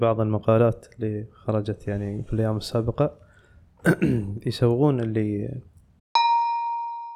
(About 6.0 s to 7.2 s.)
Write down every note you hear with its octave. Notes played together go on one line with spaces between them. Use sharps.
A#5